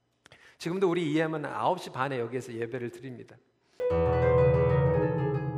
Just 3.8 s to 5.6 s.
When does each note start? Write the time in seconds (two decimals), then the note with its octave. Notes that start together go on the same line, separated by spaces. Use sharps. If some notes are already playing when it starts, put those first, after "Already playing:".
Already playing: B4
3.90 E2
4.06 B2
4.13 B4
4.22 C#2 C5
4.38 C#3 B4
4.54 C#2 B4
4.69 C#3 A#4
4.86 D#3
4.94 G#4
5.01 D#3 A4
5.18 C3 G#4
5.34 G#4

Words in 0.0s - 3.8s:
지금도 우리 EM은 9시 반에 여기에서 예배를 드립니다.